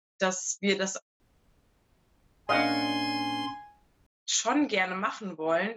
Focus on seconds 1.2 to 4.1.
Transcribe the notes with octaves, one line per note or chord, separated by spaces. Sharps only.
A#2 C#4 D4 D#5 F5 F#5 G#5 C6